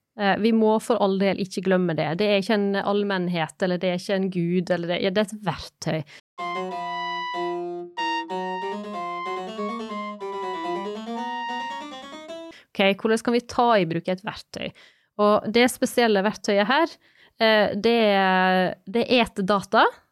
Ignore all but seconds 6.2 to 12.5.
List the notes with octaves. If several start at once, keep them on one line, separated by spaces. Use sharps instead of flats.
F3 C6
F#3
F3 B5
F3
E3 A#5
F#3 A#5
G3
G#3
G#3
F3 C6
F#3
F#3
A3
G#3 C#6
A#3
A3
G#3 C6
G3 B5
G3
F#3
E3
F3
G3
G#3
A3
A#3
B3 A#5
B3
C4
C#4
D4
C4
C#4
D#4
E4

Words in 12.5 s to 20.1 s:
Ok, Hvordan kan vi ta i bruk et verktøy? Og det spesielle verktøyet her, eh, det, det eter data,